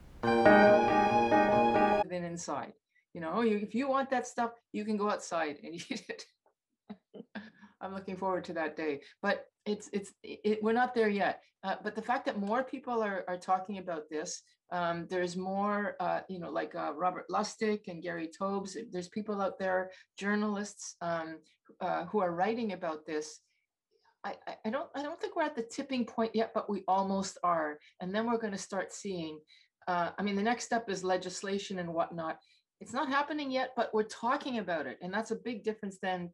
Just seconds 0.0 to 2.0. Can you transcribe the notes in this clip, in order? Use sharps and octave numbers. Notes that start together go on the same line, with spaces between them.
A#2 G5
G#3 D#4 G4
A#2 G#5
G#3 D#4 G4
A#2
G#3 D#4 G4
A#2 G#5
G#3 D#4 G4